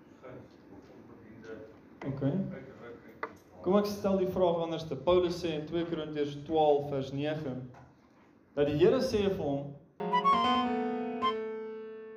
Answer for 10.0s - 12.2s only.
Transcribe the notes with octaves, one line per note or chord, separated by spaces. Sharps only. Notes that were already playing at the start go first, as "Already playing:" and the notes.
Already playing: F3 F#3 G#3
B5
C#6
A#3 C6
B3
B3
A3
A3 C6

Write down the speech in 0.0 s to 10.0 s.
guns of onverdiende OK. Kom ek stel die vraag anders te Paulus sê in 2 Korintiërs 12 vers 9 dat die Here sê vir hom